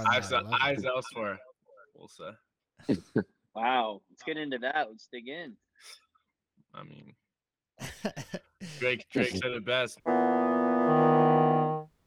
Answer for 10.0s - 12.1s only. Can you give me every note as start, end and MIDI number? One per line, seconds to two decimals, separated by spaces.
10.07 11.69 46
10.07 11.69 52
10.07 11.69 59
10.88 11.79 51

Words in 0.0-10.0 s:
on eyes. I love eyes elsewhere. We'll say. wow. Let's get into that. Let's dig in. I mean, Drake Drake said it best.